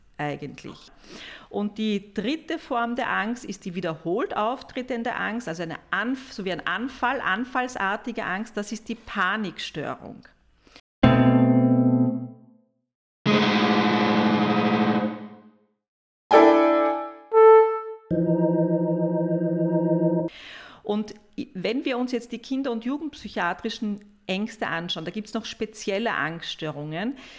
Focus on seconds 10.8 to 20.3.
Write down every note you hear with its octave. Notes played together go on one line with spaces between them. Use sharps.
B2 A3 C4
A2 G#3
D4 E4 A4 D5 G5 G#5
A4
E3 F3 D#4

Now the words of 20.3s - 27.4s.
Und wenn wir uns jetzt die Kinder- und Jugendpsychiatrischen Ängste anschauen, da gibt es noch spezielle Angststörungen,